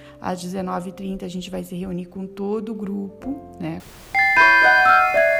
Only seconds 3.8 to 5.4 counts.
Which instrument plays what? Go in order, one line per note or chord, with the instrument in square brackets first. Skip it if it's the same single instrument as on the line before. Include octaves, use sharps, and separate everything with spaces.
[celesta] G5 [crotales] A6 C7
[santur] E4 C#5 [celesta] B5 [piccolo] G6 [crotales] C7 D#7
[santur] D#5 F#5
[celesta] E6 F6
D5 E5 G#6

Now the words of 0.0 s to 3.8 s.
às 19h30 a gente vai se reunir com todo o grupo, né?